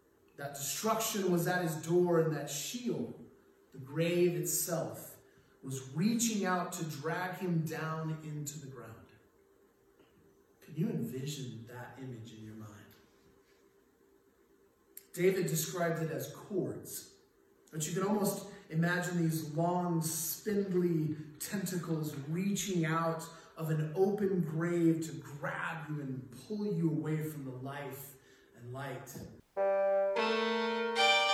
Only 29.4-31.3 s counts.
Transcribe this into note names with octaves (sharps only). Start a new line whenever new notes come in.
G3
A3 A#4
D5 G5